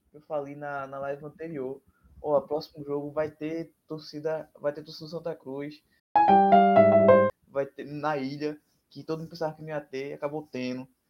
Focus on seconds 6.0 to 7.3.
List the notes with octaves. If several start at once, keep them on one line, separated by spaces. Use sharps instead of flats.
G#5
G3 G5
G3 F5
G#2 E5
E5
G3
C5